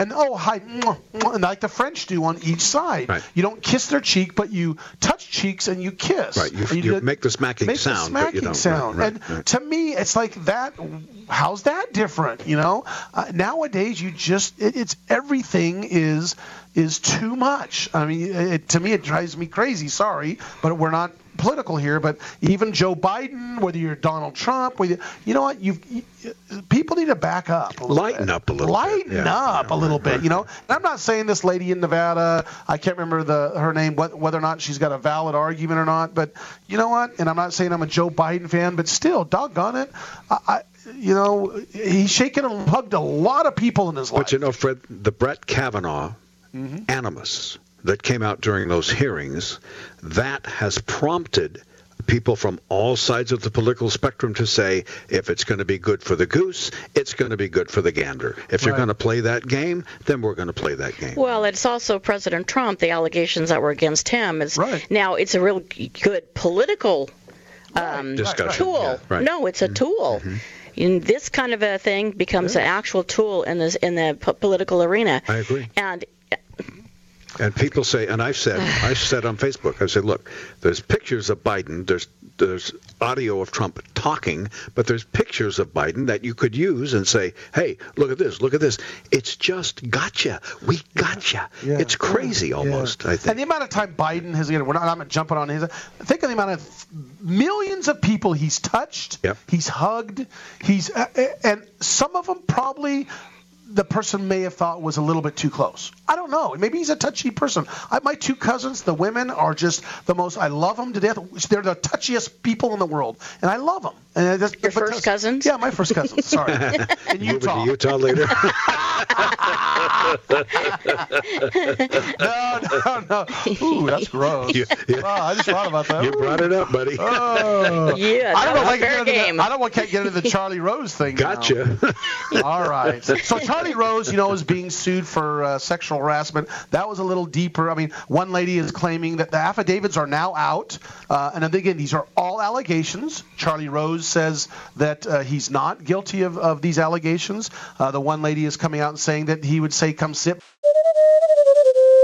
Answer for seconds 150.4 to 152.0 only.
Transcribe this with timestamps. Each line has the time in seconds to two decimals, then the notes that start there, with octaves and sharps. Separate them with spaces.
150.64 D5
150.74 D#5
150.84 E5
150.94 D#5
151.21 E5
151.28 D#5
151.36 D5
151.45 C#5
151.55 D5
151.64 C5
151.75 C5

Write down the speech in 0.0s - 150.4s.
And oh, hi, mwah, mwah, and like the French do on each side. Right. You don't kiss their cheek, but you touch cheeks and you kiss. Right. You, And you make the smacking make sound, the but you smacking don't. sound. Right, and right, right. to me, it's like that. How's that different? You know, uh, nowadays you just it, it's everything is is too much. I mean, it, to me, it drives me crazy. Sorry, but we're not political here. But even Joe Biden, whether you're Donald Trump, whether you know what, you've you, people need to back up, a Lighten bit. up a little lighten bit. Up yeah, a little bit. You know, and I'm not saying this lady in Nevada. I can't remember the her name, wh- whether or not she's got a valid argument or not. But you know what? And I'm not saying I'm a Joe Biden fan, but still, doggone it, I, I you know, he's shaken and hugged a lot of people in his life. But you know, Fred, the Brett Kavanaugh Mm-hmm. animus that came out during those hearings, that has prompted people from all sides of the political spectrum to say, if it's going to be good for the goose, it's going to be good for the gander. If you're going to play that game, then we're going to play that game. Well, it's also President Trump. The allegations that were against him is Right. now it's a real good political um, Discussion, tool. yeah, right. No, it's a tool. And this kind of a thing becomes an actual tool in this in the po- political arena. I agree. And And people say, and I've said, I said on Facebook, I said, look, there's pictures of Biden, there's there's audio of Trump talking, but there's pictures of Biden that you could use and say, hey, look at this, look at this. It's just gotcha. We gotcha. Yeah. It's crazy Yeah. almost. I think. And the amount of time Biden has, again, we're not, I'm not jumping on his. Think of the amount of millions of people he's touched, Yep. he's hugged, he's, uh, and some of them probably the person may have thought was a little bit too close. I don't know. Maybe he's a touchy person. I, my two cousins, the women, are just the most. I love them to death. They're the touchiest people in the world, and I love them. And that's, Your first cousins? Yeah, my first cousins. Sorry, in Moving Utah. to Utah later. no, no, no. Ooh, that's gross. You- you- Wow, I just thought about that. you brought it up, buddy. Oh. Yeah, I don't know if I can get into the, I don't want to get into the Charlie Rose thing. now. Gotcha. All right. So Charlie Rose, you know, is being sued for uh, sexual harassment. That was a little deeper. I mean, one lady is claiming that the affidavits are now out, uh, and again, these are all allegations. Charlie Rose says that uh, he's not guilty of, of these allegations. Uh, the one lady is coming out and saying that he would say, "Come sit